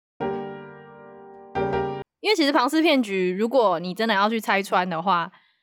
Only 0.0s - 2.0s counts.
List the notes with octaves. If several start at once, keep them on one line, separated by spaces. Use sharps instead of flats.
D3 G3 A#3 G4 A#4
C#3 G3 A#3 G4 A#4
G4 A#4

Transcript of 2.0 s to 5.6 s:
因为其实庞氏骗局，如果你真的要去拆穿的话，